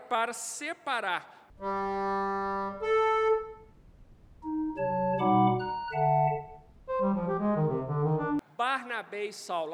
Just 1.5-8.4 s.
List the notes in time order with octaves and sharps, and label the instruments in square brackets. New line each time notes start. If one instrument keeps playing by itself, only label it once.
[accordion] G3
A4
[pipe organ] D#4
C3 F#3 C#5 A5
B2 G3 D#4 F#5 B5 D6
A#5 F#6
D3 E5 F#5 A5
[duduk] C5
G3
F3
G4
G#3
D#3
C3
D3
D#3
D4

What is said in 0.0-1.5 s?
para separar